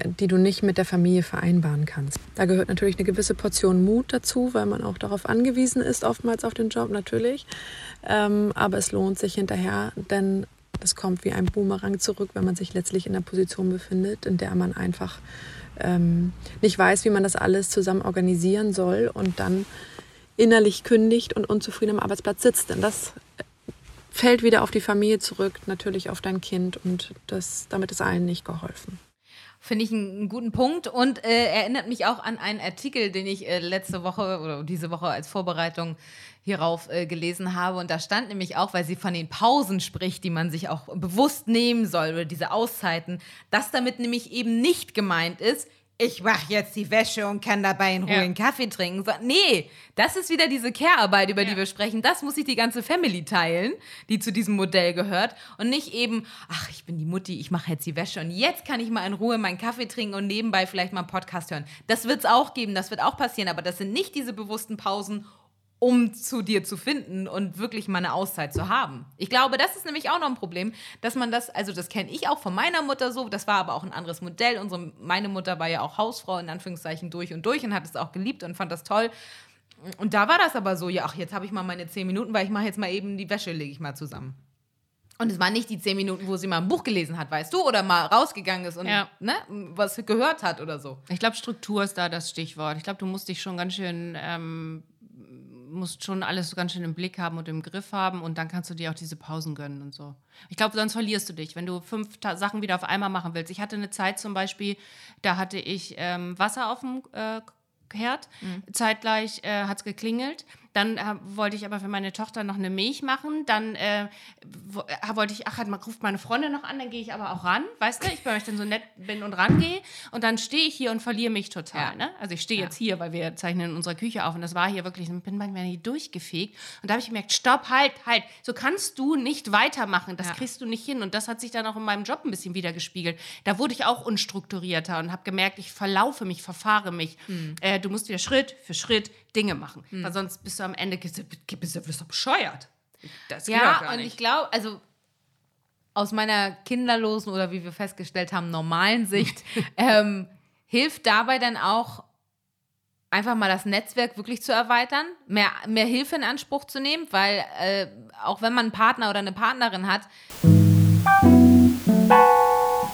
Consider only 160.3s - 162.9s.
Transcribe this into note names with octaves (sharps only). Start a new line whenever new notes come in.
G#2 E3
G5 D6 G6
F#2 B3 E4
F#3 A3
B4 F#5 G#5 A5 B5 C#6